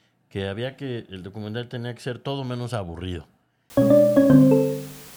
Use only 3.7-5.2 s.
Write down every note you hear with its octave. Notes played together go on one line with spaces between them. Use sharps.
B2 G#3 C#4 C#5
D4 D5
C#4 C#5
D3 G3 C4 C5
A4